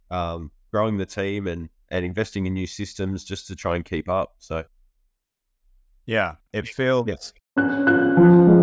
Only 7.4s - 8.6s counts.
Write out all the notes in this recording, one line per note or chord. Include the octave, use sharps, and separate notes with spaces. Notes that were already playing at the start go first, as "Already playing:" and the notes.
C#4 F#6
F4 F#6
F3
G#3